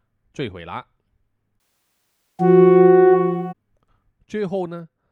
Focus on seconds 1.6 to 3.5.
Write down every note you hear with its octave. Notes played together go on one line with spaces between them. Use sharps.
F3 F#4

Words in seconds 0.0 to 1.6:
坠毁了。